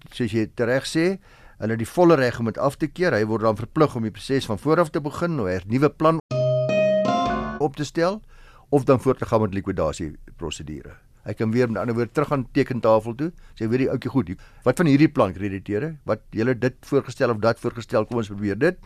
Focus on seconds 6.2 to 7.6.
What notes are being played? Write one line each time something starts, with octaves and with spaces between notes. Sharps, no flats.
C3 D#5
G3 D#5
C4 F5
A1 D2 F#6